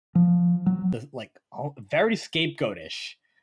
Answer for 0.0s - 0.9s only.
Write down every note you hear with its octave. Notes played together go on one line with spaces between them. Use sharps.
F3
F#3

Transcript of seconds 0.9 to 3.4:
a, like very scapegoatish